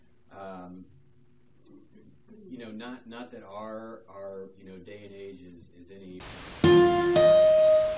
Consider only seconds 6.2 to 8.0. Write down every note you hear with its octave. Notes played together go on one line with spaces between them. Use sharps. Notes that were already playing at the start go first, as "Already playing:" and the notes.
F4
D#5